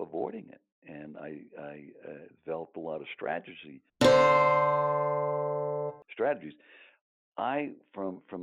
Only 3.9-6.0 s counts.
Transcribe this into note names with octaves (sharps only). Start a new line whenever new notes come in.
D3 C5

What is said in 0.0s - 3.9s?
avoiding it. And I, I uh, developed a lot of strategy